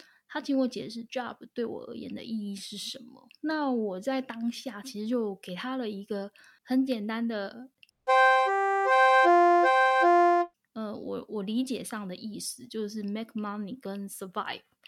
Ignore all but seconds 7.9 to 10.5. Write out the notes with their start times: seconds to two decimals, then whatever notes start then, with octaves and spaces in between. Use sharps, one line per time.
8.08 C5 G5
8.47 G4
8.86 C5 G5
9.25 F4
9.63 C5 G5
10.02 F4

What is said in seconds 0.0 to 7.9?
他请我解释 job 对我而言的意义是什么。那我在当下其实就给他了一个很简单的，